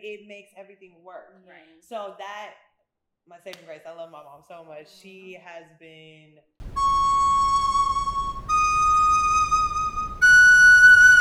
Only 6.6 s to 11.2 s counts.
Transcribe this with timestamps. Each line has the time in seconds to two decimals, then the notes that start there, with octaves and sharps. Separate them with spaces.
6.76 C#6
8.49 D#6
10.22 F#6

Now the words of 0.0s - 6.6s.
it makes everything work. Right. So that my saving grace. I love my mom so much. She has been